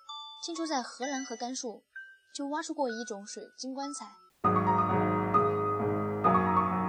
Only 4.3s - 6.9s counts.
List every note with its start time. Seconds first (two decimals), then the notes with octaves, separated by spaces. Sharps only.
4.44 G#1 G#2 F#3 D#6
4.56 C#6
4.67 A#5
4.78 D#6
4.89 G#1 G#2 F#3
5.34 G#1 G#2 G#3 D#6
5.80 G#1 G#2 G#3
6.24 F#2 F#3 A#3 D#6
6.34 C#6
6.46 A#5
6.57 C#6
6.71 F#3